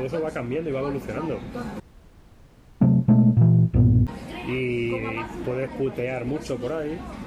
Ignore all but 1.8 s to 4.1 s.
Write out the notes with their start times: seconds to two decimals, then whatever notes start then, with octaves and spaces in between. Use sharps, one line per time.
2.81 C3 F#3 A3
3.08 B2 G#3 A3
3.37 A#2 E3
3.74 B1 G2 A#2 B3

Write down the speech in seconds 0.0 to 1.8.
eso va cambiando y va evolucionando.